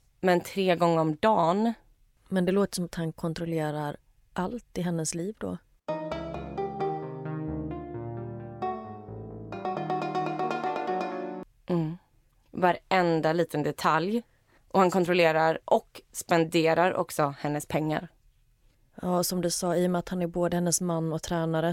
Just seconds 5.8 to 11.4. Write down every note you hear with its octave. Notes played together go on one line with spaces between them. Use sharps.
E3 D#4
C#2 E4
C#2 F4
C#2 G4
D#3 G4
C3
D#3
D2
F4
A#2
G3
G3
A3 F#4
G#2
A1
A1
G3 F4
F#4
D#3 F4
F#4
G3 F4
F#4
D#3
F4
A#3 F#4
F4
D4 F#4
F4
F#3 F#4
F4
F#3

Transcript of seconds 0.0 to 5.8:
Men tre gånger om dagen? Men det låter som att han kontrollerar allt i hennes liv då.